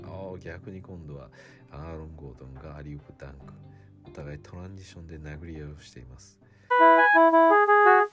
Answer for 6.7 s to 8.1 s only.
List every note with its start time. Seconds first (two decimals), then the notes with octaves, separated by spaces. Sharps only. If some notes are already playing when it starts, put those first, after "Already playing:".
Already playing: B4
6.80 E4
6.98 G#5
7.15 E4
7.32 E4
7.50 G#4
7.68 G#4
7.86 F#4